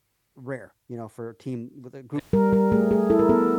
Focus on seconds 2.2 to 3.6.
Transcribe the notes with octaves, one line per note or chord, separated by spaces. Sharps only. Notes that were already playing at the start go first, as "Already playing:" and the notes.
G3 A#4
G3 A#4
A3 G#4
A3 G#4
E4 A4
A#4
B3 A4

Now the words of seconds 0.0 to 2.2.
rare, you know, for a team with a group.